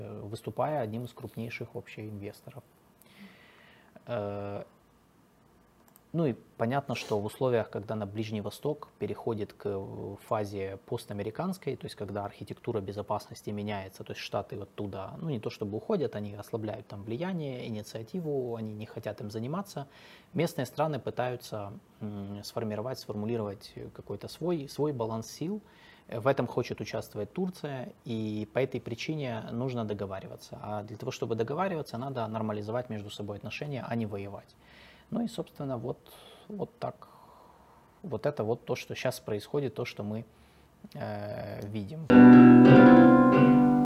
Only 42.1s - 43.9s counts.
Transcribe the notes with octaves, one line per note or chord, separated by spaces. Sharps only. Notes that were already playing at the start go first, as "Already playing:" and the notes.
Already playing: B2 G3 B3 D4
E4
C3 G3 B3 G4
F4
E4
F4
D3 G3 B3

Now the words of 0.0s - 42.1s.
выступая одним из крупнейших вообще инвесторов. Ну и понятно, что в условиях, когда на Ближний Восток переходит к э, фазе постамериканской, то есть когда архитектура безопасности меняется, то есть Штаты оттуда, ну не то чтобы уходят, они ослабляют там влияние, инициативу, они не хотят им заниматься, местные страны пытаются сформировать, сформулировать какой-то свой, свой баланс сил, в этом хочет участвовать Турция, и по этой причине нужно договариваться. А для того, чтобы договариваться, надо нормализовать между собой отношения, а не воевать. Ну и, собственно, вот, вот так. Вот это вот то, что сейчас происходит, то, что мы э, видим.